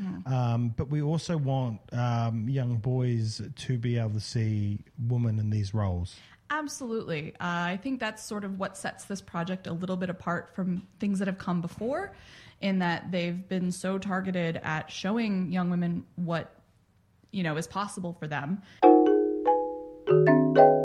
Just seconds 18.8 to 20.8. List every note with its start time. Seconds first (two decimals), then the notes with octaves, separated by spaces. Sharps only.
18.82 D#4 F4 A#4 C5 F#5 G#5
19.06 G#4
19.46 B4 G#5
20.07 D#3 F#4 G#4
20.27 C4 D4 E5 A6
20.56 G#4 B4 C#5 D#5 E5 G5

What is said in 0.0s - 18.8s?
um, but we also want um, young boys to be able to see women in these roles. Absolutely. Uh, I think that's sort of what sets this project a little bit apart from things that have come before, in that they've been so targeted at showing young women what you know is possible for them.